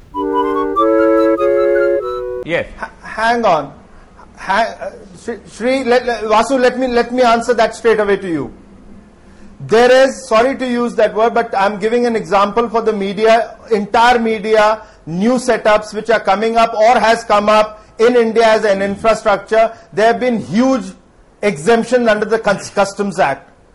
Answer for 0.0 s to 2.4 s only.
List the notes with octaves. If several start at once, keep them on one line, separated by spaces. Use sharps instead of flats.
D4 G4 A#4 B5
B5
C6
C#6
E4 A4 C#5 D6
F6
E6
F4 G#4 C#5 D#6
E6
F#6
F6
F#4 B4 E6